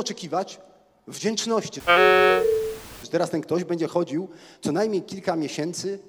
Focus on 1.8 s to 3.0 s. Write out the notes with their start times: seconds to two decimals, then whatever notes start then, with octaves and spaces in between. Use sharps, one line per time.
1.88 F3
1.97 F#3 G#4
2.28 A#4
2.35 A4